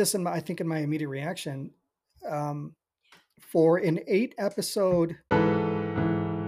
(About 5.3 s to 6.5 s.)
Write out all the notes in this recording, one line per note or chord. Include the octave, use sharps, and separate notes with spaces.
G#2 E3 A4 B4
G#2 E3